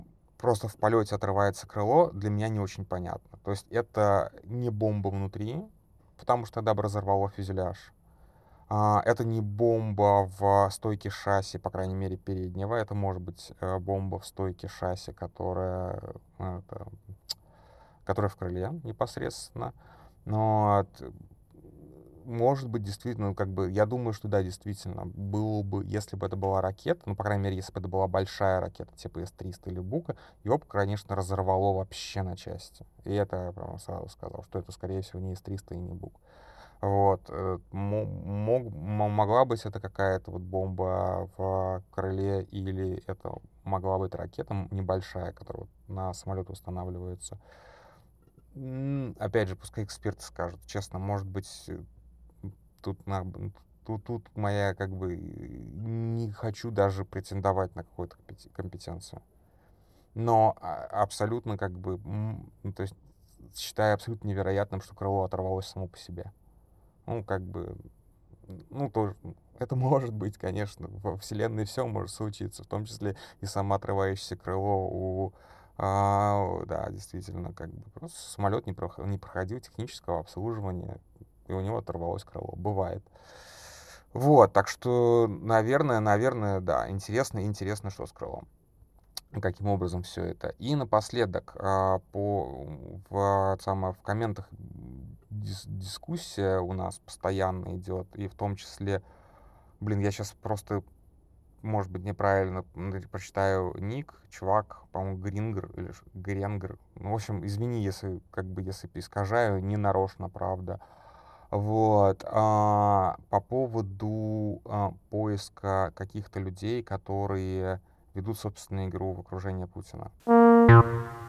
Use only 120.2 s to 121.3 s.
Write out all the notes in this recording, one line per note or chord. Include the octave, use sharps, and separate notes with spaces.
A#3
A#2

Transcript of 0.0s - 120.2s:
просто в полете отрывается крыло, для меня не очень понятно. То есть это не бомба внутри, потому что тогда бы разорвало фюзеляж. А, это не бомба в стойке шасси, по крайней мере, переднего. Это может быть, э, бомба в стойке шасси, которая, э, это, которая в крыле непосредственно. Но может быть, действительно, как бы, я думаю, что да, действительно, было бы, если бы это была ракета, ну, по крайней мере, если бы это была большая ракета, типа С-300 или Бука, его бы, конечно, разорвало вообще на части. И это я прямо сразу сказал, что это, скорее всего, не С-300 и не Бук. Вот, э, мо мог могла быть это какая-то вот бомба в крыле или это могла быть ракета, небольшая, которая вот на самолет устанавливается. Опять же, пускай эксперты скажут. Честно, может быть, тут на тут тут моя как бы не хочу даже претендовать на какую-то компете компетенцию. Но а абсолютно как бы, ну, то есть считаю абсолютно невероятным, что крыло оторвалось само по себе. Ну, как бы, ну, тоже, это может быть, конечно, во Вселенной все может случиться, в том числе и самоотрывающееся крыло у, а, да, действительно, как бы просто самолет не прох не проходил технического обслуживания, и у него оторвалось крыло. Бывает. Вот, так что, наверное наверное, да, интересно интересно, что с крылом. Каким образом все это. И напоследок, а, по в самое в комментах дис дискуссия у нас постоянно идет, и в том числе, блин, я сейчас просто, может быть, неправильно прочитаю ник, чувак, по-моему, Грингер или Гренгер. Ну, в общем, извини, если как бы если искажаю, не нарочно, правда. Вот, а, по поводу, а, поиска каких-то людей, которые ведут собственную игру в окружении Путина.